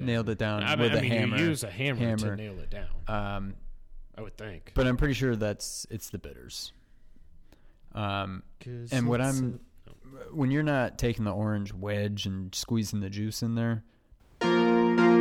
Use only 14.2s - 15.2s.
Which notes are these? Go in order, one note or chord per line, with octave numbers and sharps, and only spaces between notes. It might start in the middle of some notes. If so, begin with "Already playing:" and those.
F3 A#3 F4 A#4
F3 A#3 F4 A#4